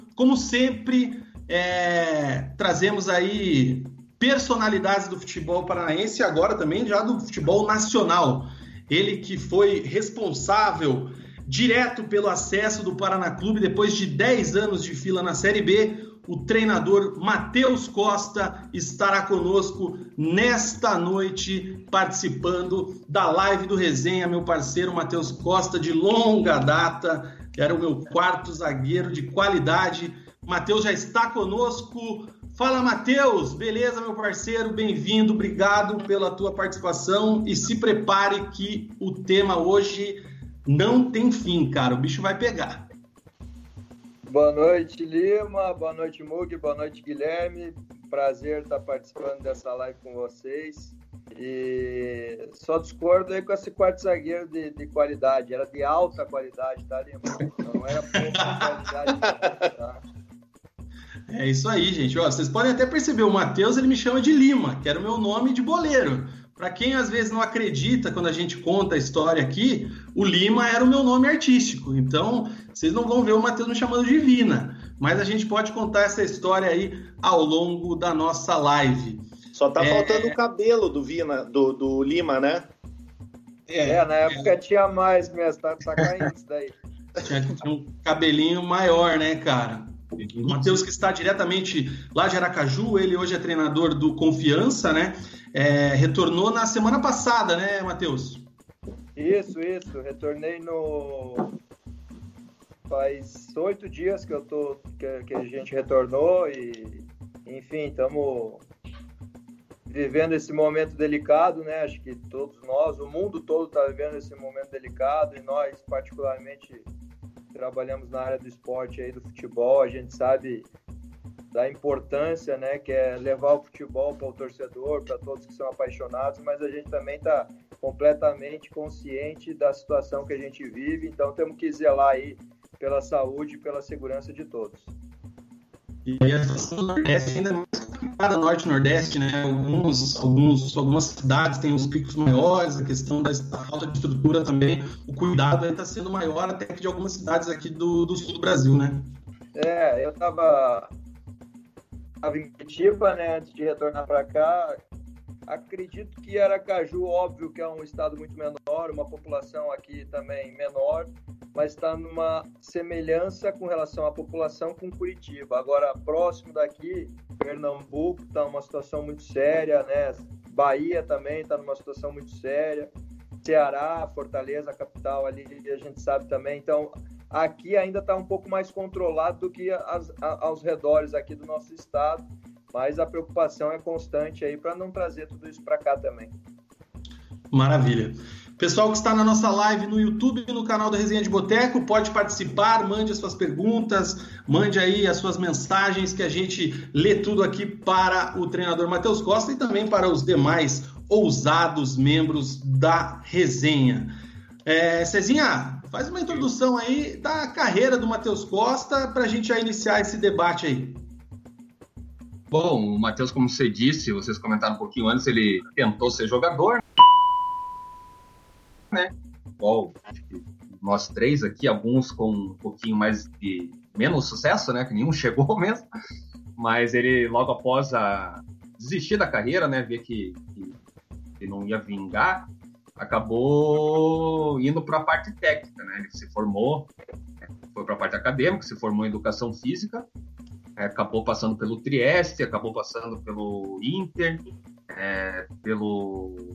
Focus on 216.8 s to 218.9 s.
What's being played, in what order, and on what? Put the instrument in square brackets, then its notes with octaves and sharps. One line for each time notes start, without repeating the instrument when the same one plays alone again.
[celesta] B5 F#7